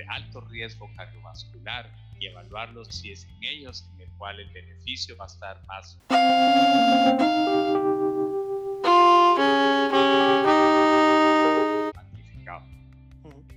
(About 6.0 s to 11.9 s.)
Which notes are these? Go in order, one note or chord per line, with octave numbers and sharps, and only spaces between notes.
C4 F5
C4
C#4
C#4
A#3
C4
C#4
C4
D#4 F5
G4
G4
F4
C#4 G#4
C#4 G4
G4
D#4 G4
A#4
G#4